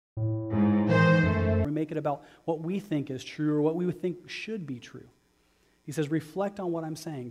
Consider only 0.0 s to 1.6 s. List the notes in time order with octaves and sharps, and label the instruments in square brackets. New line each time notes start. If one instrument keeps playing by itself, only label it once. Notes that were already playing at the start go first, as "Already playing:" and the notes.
[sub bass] A2
[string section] G#2
[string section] D#3 C5 [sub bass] E3
[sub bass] F#2 [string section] A3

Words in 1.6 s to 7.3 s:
we make it about what we think is true or what we think should be true. He says, reflect on what I'm saying.